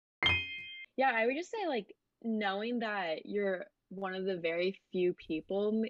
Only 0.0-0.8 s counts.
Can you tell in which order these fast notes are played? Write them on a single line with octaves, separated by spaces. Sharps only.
C7 G7 D#7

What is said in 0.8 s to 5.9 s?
yeah, I would just say like knowing that you're one of the very few people,